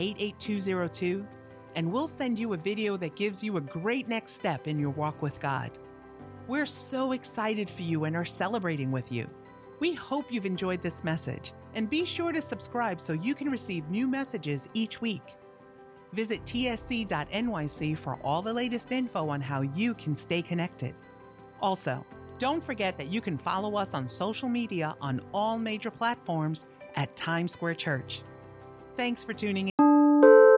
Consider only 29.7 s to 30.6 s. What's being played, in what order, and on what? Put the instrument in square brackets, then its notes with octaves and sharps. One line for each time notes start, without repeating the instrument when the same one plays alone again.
[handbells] D4
A4 C5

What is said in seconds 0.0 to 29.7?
88202? And we'll send you a video that gives you a great next step in your walk with God. We're so excited for you and are celebrating with you. We hope you've enjoyed this message and be sure to subscribe so you can receive new messages each week. Visit tsc.nyc for all the latest info on how you can stay connected. Also, don't forget that you can follow us on social media on all major platforms at Times Square Church. Thanks for tuning